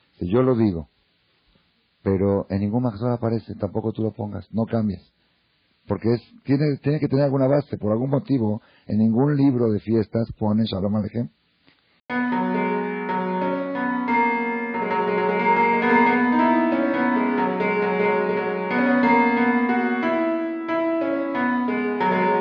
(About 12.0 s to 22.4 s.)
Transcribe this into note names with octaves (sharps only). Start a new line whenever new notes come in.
B3
F#3
G#3
F#3
C#4
B3
A#3
F#3
G#3
F#3
G#3
F#3
G#3
A#3
A#3
G#3
B3
A#3
B3
D#4
E4
C#4
B3
G#3
F#3
G#3
F#3
G#3
F#3
G#3
F#3
B3
C#4
B3
A#3
B3
F#4
E4
E4
C#4
B3
G#3
F#3
G#3
F#3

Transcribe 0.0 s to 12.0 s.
Yo lo digo, pero en ningún Mahzor aparece, tampoco tú lo pongas, no cambies. Porque es, tiene, tiene que tener alguna base, por algún motivo, en ningún libro de fiestas pone Shalom Alejem.